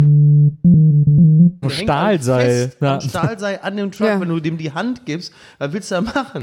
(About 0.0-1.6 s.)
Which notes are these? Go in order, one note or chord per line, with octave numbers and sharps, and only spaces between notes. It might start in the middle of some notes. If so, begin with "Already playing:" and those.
Already playing: D3
F3
D#3
D3
D3
F3
D#3
F3